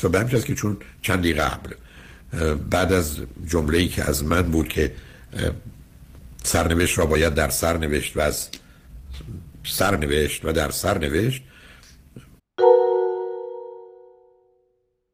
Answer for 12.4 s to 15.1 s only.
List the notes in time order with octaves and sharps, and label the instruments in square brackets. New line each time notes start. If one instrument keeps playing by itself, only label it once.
[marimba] F#4 A#4 B4 F#5 A5 A#5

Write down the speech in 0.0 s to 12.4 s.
و به که چون چندی قبل بعد از جمله ای که از من بود که سرنوشت را باید در سرنوشت و از سرنوشت و در سرنوشت